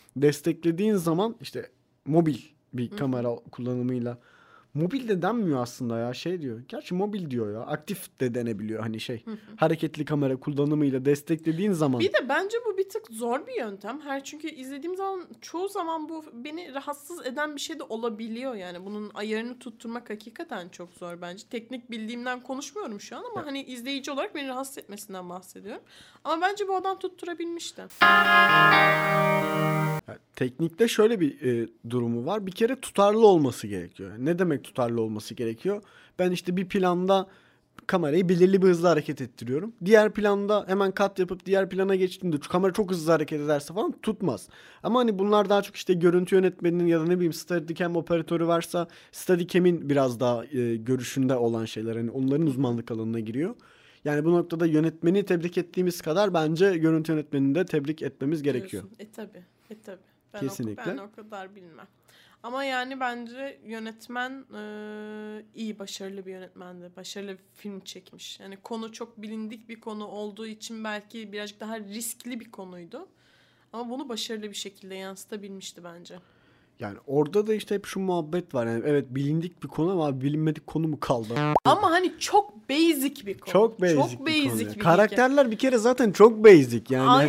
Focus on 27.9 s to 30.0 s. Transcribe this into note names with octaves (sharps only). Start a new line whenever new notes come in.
G3 F4 G#4
F4 G#4
D#3 F4 G#4
D#4 G4
G3
D#3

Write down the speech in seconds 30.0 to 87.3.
Ya, teknikte şöyle bir e, durumu var. Bir kere tutarlı olması gerekiyor. Ne demek tutarlı olması gerekiyor? Ben işte bir planda kamerayı belirli bir hızla hareket ettiriyorum. Diğer planda hemen kat yapıp diğer plana geçtiğimde kamera çok hızlı hareket ederse falan tutmaz. Ama hani bunlar daha çok işte görüntü yönetmeninin ya da ne bileyim Steadicam operatörü varsa Steadicam'in biraz daha e, görüşünde olan şeyler. Hani onların uzmanlık alanına giriyor. Yani bu noktada yönetmeni tebrik ettiğimiz kadar bence görüntü yönetmenini de tebrik etmemiz gerekiyor. Diyorsun. E tabi. E tabi. Ben Kesinlikle. O, ben o kadar bilmem. Ama yani bence yönetmen e, iyi, başarılı bir yönetmendi. Başarılı bir film çekmiş. Yani konu çok bilindik bir konu olduğu için belki birazcık daha riskli bir konuydu. Ama bunu başarılı bir şekilde yansıtabilmişti bence. Yani orada da işte hep şu muhabbet var. Yani evet bilindik bir konu ama bilinmedik konu mu kaldı? Ama hani çok basic bir konu. Çok basic, çok bir, basic konu. bir. Karakterler bir kere zaten çok basic yani Aynen.